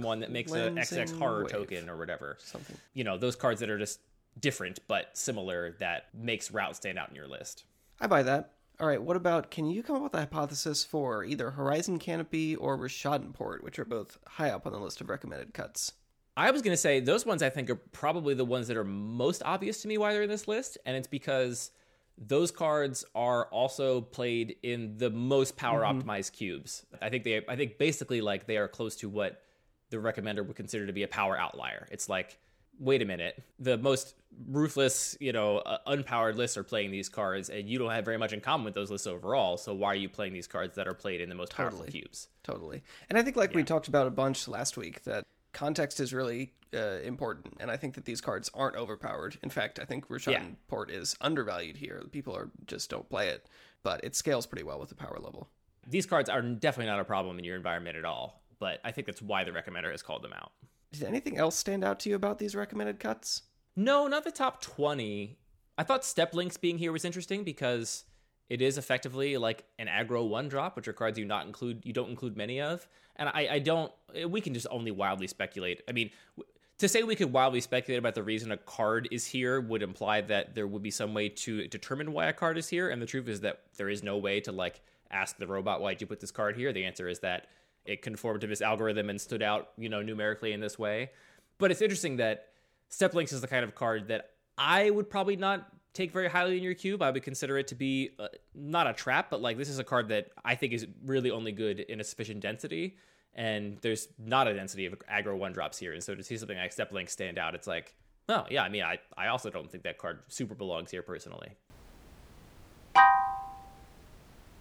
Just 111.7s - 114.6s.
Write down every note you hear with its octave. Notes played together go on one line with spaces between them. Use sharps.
G5 B5 C6 D#6 G6 A#6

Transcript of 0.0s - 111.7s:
one that makes an XX horror Wave. token or whatever. Something. You know, those cards that are just different but similar that makes Rout stand out in your list. I buy that. All right, what about can you come up with a hypothesis for either Horizon Canopy or Rishadan Port, which are both high up on the list of recommended cuts? I was going to say those ones I think are probably the ones that are most obvious to me why they're in this list, and it's because those cards are also played in the most power optimized cubes. I think they I think basically like they are close to what the recommender would consider to be a power outlier. It's like wait a minute, the most ruthless, you know, uh, unpowered lists are playing these cards and you don't have very much in common with those lists overall, so why are you playing these cards that are played in the most powerful Totally. cubes? Totally. And I think, like we talked about a bunch last week, that context is really uh, important. And I think that these cards aren't overpowered. In fact, I think Rishadan Port is undervalued here. People are just don't play it, but it scales pretty well with the power level. These cards are definitely not a problem in your environment at all, but I think that's why the recommender has called them out. Did anything else stand out to you about these recommended cuts? No, not the top 20. I thought Steppe Lynx being here was interesting because it is effectively like an aggro one drop, which are cards you not include you don't include many of. And I, I don't we can just only wildly speculate. I mean to say we could wildly speculate about the reason a card is here would imply that there would be some way to determine why a card is here, and the truth is that there is no way to like ask the robot why did you put this card here. The answer is that it conformed to this algorithm and stood out, you know, numerically in this way. But it's interesting that Steppe Lynx is the kind of card that I would probably not take very highly in your cube. I would consider it to be uh, not a trap, but like this is a card that I think is really only good in a sufficient density. And there's not a density of aggro one drops here. And so to see something like Steppe Lynx stand out, it's like, oh, yeah, I mean, I, I also don't think that card super belongs here personally.